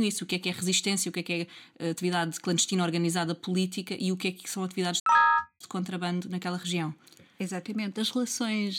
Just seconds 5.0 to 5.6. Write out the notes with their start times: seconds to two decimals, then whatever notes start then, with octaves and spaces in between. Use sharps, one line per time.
5.06 E6
5.09 A#5
5.12 D#6
5.15 G#6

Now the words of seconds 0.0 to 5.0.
isso, o que é que é resistência, o que é que é atividade clandestina organizada política e o que é que são atividades